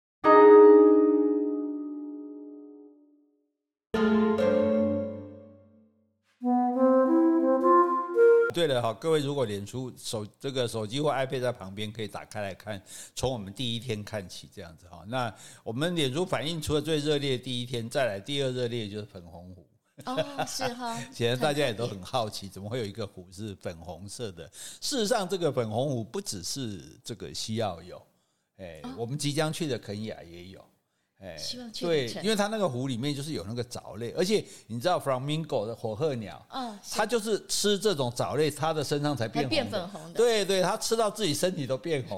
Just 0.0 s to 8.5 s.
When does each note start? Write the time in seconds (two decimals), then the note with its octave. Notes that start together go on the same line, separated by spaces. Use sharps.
0.24 D4 D#4 F#4 G#4 D#5 A#5
3.94 G#3 A3 F4 A4
4.38 G2 C5 C#5
6.42 B3
6.74 C4
7.07 E4
7.41 C4
7.62 F4
7.85 F4
8.15 A#4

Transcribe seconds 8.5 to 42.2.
对了哈，各位如果脸书手这个手机或 iPad 在旁边，可以打开来看，从我们第一天看起这样子哈。那我们脸书反应除了最热烈的第一天，再来第二热烈就是粉红虎哦，是哈。显然大家也都很好奇，怎么会有一个虎是粉红色的？事实上，这个粉红虎不只是这个西澳有，哎，我们即将去的肯亚也有。哎，对，因为它那个湖里面就是有那个藻类，而且你知道，flamingo 的火鹤鸟，嗯，它就是吃这种藻类，它的身上才变变粉红的。对对，它吃到自己身体都变红。